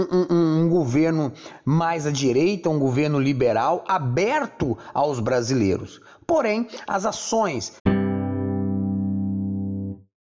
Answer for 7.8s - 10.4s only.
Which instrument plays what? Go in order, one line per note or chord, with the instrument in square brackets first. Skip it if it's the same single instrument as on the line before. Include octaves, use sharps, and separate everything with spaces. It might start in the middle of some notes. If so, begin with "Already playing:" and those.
[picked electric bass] G2 C3 G3